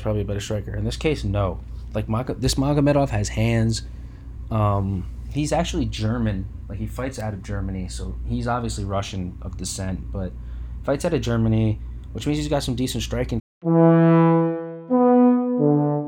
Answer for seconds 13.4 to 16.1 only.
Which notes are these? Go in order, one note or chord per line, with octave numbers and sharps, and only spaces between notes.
E3
B3
D3